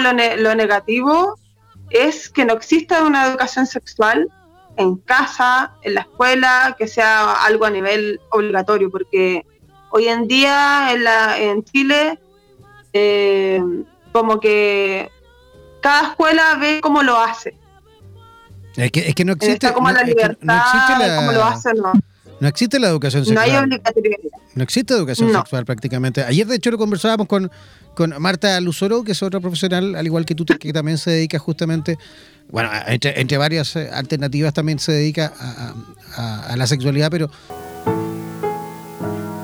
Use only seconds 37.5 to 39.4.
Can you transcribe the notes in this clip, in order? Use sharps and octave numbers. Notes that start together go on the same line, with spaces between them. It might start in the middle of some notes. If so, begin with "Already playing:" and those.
Already playing: E2 F#5
A2 E3 A4
G#4
G#2 E3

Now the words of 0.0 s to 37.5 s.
lo, lo negativo es que no exista una educación sexual en casa, en la escuela, que sea algo a nivel obligatorio, porque hoy en día en, la, en Chile eh, como que cada escuela ve cómo lo hace. Es que, es que no existe. como la libertad, no, existe la, cómo lo hace, no. No existe la educación sexual. No hay No existe educación sexual prácticamente. Ayer, de hecho, lo conversábamos con, con Marta Luzoro, que es otra profesional, al igual que tú, que también se dedica justamente, bueno, entre, varias eh, alternativas también se dedica a, a, la sexualidad, pero